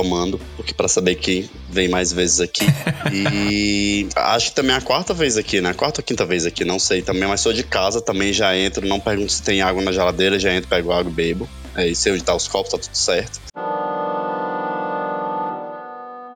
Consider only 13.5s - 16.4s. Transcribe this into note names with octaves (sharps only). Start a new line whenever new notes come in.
D#3 F3 G3 B3 D4
B3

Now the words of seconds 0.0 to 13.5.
amando, porque para saber que vem mais vezes aqui. E acho que também é a quarta vez aqui, né? Quarta ou quinta vez aqui, não sei também, mas sou de casa, também já entro, não pergunto se tem água na geladeira, já entro, pego água e bebo. É, e sei onde tá os copos, tá tudo certo.